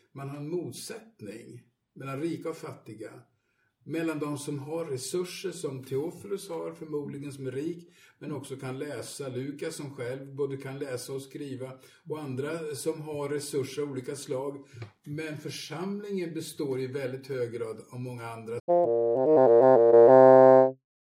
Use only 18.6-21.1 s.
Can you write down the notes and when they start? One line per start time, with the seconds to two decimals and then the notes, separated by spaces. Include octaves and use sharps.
18.69 F3
18.85 A#2
19.16 C3
19.26 D#3
19.37 C3
19.47 A#2
19.62 C3
19.77 A#2
19.92 A#2
20.08 C3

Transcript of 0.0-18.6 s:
man har en motsättning mellan rika och fattiga. Mellan de som har resurser som Teofilus har, förmodligen som är rik, men också kan läsa, Lukas som själv både kan läsa och skriva, och andra som har resurser av olika slag. Men församlingen består i väldigt hög grad av många andra